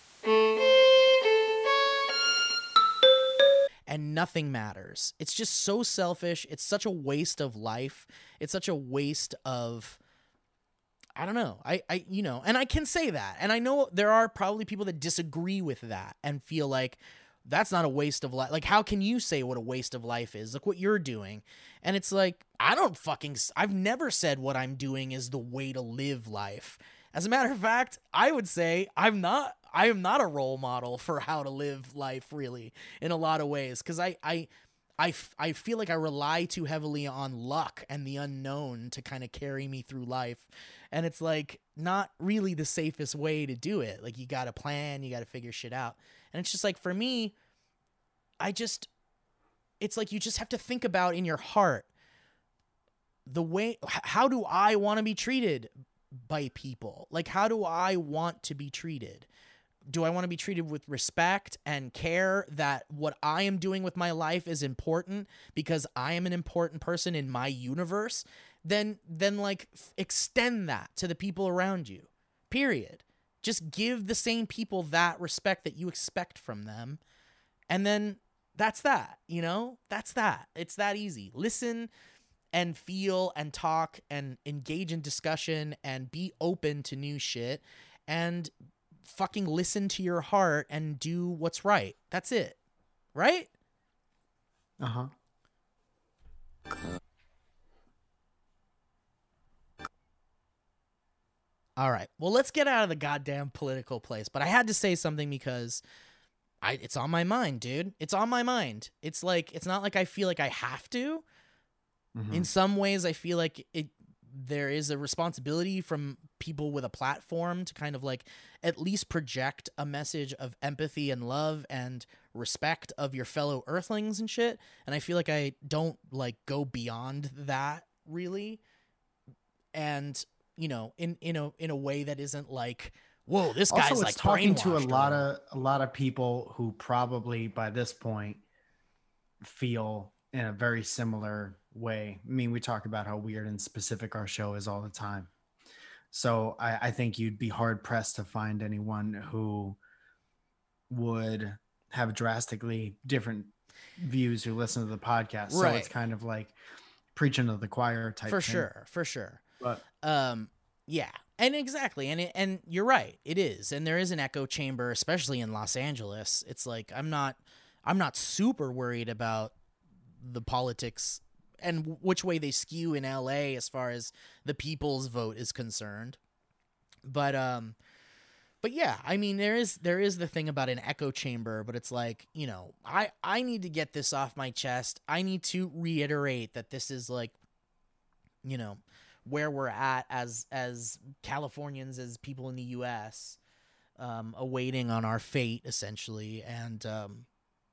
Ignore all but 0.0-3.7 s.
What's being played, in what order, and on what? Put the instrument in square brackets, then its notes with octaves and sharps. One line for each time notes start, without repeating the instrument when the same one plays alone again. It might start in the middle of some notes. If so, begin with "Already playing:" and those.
[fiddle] A3
C5
A4
C#5
F6
[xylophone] E6
C5
C#5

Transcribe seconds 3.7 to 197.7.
and nothing matters it's just so selfish it's such a waste of life it's such a waste of I don't know. I, I, you know, and I can say that. And I know there are probably people that disagree with that and feel like that's not a waste of life. Like, how can you say what a waste of life is? Look what you're doing. And it's like, I don't fucking, I've never said what I'm doing is the way to live life. As a matter of fact, I would say I'm not, I am not a role model for how to live life really in a lot of ways. Cause I, I, I, f- I feel like I rely too heavily on luck and the unknown to kind of carry me through life. And it's like not really the safest way to do it. Like you got to plan, you got to figure shit out. And it's just like for me, I just, it's like you just have to think about in your heart the way how do I want to be treated by people? Like how do I want to be treated? Do I want to be treated with respect and care that what I am doing with my life is important because I am an important person in my universe? Then then like f- extend that to the people around you. Period. Just give the same people that respect that you expect from them. And then that's that, you know? That's that. It's that easy. Listen and feel and talk and engage in discussion and be open to new shit and fucking listen to your heart and do what's right. That's it. Right? Uh huh. All right. Well, let's get out of the goddamn political place. But I had to say something because I it's on my mind, dude. It's on my mind. It's like it's not like I feel like I have to. In mm-hmm. some ways I feel like it there is a responsibility from people with a platform to kind of like at least project a message of empathy and love and respect of your fellow earthlings and shit. And I feel like I don't like go beyond that really and you know in in a in a way that isn't like whoa this guy's also, like talking to a lot of a lot of people who probably by this point feel in a very similar way. I mean, we talk about how weird and specific our show is all the time. So I, I think you'd be hard pressed to find anyone who would have drastically different views who listen to the podcast. So it's kind of like preaching to the choir type for thing. sure for sure But um yeah and exactly and it, and you're right it is and there is an echo chamber especially in los angeles it's like i'm not i'm not super worried about the politics and which way they skew in la as far as the people's vote is concerned. But um but yeah i mean there is there is the thing about an echo chamber but it's like you know i i need to get this off my chest. I need to reiterate that this is like you know where we're at as as Californians as people in the US um awaiting on our fate essentially. And um